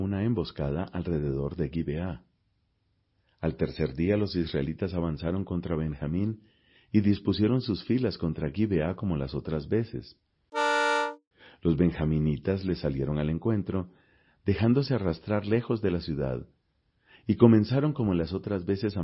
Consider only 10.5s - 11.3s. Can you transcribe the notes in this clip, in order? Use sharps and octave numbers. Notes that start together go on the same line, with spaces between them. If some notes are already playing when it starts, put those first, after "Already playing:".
D4 A#4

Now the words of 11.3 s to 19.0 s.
Los benjaminitas le salieron al encuentro, dejándose arrastrar lejos de la ciudad, y comenzaron como las otras veces a